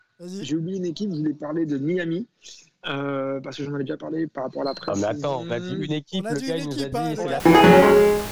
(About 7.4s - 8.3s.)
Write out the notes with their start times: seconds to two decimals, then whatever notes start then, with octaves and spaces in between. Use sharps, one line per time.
7.45 E3
7.55 G#4
7.64 F#3
7.73 C#4
7.82 G#3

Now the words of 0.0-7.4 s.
Vas-y. J'ai oublié une équipe, je voulais parler de Miami. euh, parce que j'en avais déjà parlé par rapport à la Ah, presse. mais attends, on a dit une équipe. On a le dit gars, une il nous a équipe, dit, hein, c'est le gars